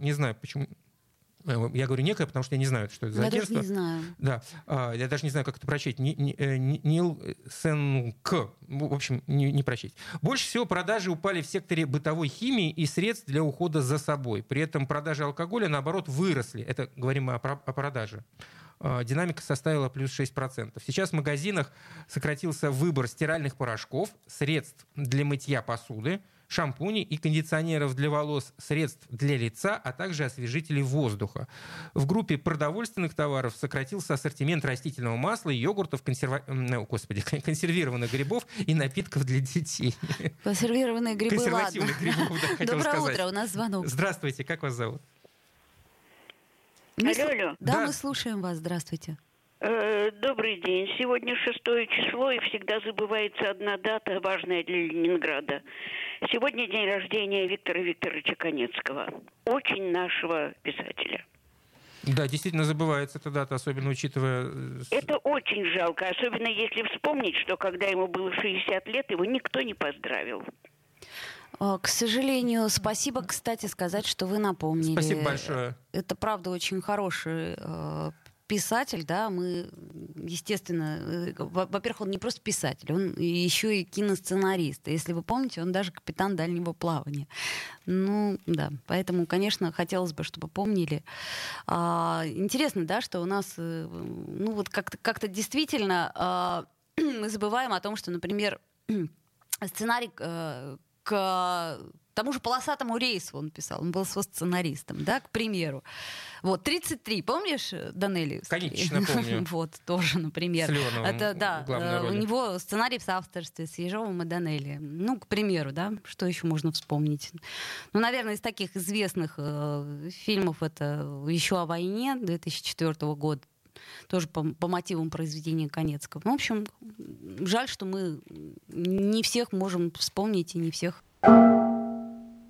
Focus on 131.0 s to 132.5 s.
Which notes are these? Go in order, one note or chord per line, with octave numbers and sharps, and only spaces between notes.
A#3 G#4 E5 F#5 G5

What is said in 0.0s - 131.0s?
Не знаю, почему... э, Я говорю некое, потому что я не знаю, что это за Я даже агентство. не знаю. Да, а, я даже не знаю, как это прочесть. Э, ни- Нил Сенк. В общем, не, не прочесть. Больше всего продажи упали в секторе бытовой химии и средств для ухода за собой. При этом продажи алкоголя, наоборот, выросли. Это говорим мы о, о продаже. А, Динамика составила плюс 6%. Сейчас в магазинах сократился выбор стиральных порошков, средств для мытья посуды, шампуней и кондиционеров для волос, средств для лица, а также освежителей воздуха. В группе продовольственных товаров сократился ассортимент растительного масла, йогуртов, консерва... о, господи, консервированных грибов и напитков для детей. Консервированные грибы, ладно. Консервативных грибов, да, хотел Доброе сказать. утро, у нас звонок. Здравствуйте, как вас зовут? Мы Алло, алло. Да, Да. мы слушаем вас, здравствуйте. Э, Добрый день. Сегодня шестое число, и всегда забывается одна дата, важная для Ленинграда. Сегодня день рождения Виктора Викторовича Конецкого, очень нашего писателя. Да, действительно забывается эта дата, особенно учитывая... э, Это очень жалко, особенно если вспомнить, что когда ему было 60 лет, его никто не поздравил. А, К сожалению, спасибо, кстати, сказать, что вы напомнили. Спасибо большое. Это правда очень хороший э, писатель, да, мы, естественно, э, во- во-первых, он не просто писатель, он еще и киносценарист. Если вы помните, он даже капитан дальнего плавания. Ну, да, поэтому, конечно, хотелось бы, чтобы помнили. А, интересно, да, что у нас, э, ну, вот как-то как действительно а, мы забываем о том, что, например, сценарий э, к тому же полосатому рейсу он писал, он был сценаристом, да, к примеру. Вот, 33, помнишь Данелли? Конечно, помню. Вот, тоже, например. С Это, да, э, у него сценарий в соавторстве с Ежовым и Данелли. Ну, к примеру, да, что еще можно вспомнить? Ну, наверное, из таких известных э, фильмов это «Еще о войне» 2004 года, тоже по, по мотивам произведения Конецкого. Ну, в общем, жаль, что мы не всех можем вспомнить и не всех...